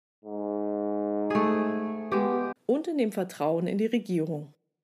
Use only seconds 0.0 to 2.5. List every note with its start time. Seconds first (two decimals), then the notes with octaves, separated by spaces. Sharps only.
0.25 G#2
1.30 A3 G#4
2.12 G#3 B3 G4